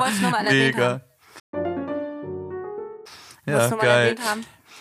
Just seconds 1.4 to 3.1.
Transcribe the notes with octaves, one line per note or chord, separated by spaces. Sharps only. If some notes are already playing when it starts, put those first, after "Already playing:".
F#2 F3 D4 D5
F4 F5
C#4 C#5
D4 D5
F#2 D3 F#3
F#4
G#4
A4